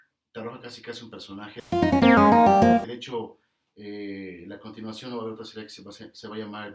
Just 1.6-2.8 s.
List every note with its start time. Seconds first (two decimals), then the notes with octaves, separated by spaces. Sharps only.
1.72 F4
1.82 D#4
1.92 C#4
2.02 A#3 C4
2.17 G#3 C#4
2.32 A#3 D#4
2.46 G3 G4
2.62 F3 A#3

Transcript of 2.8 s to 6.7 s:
De hecho, eh, la continuación va a haber otra serie que se va, se va a llamar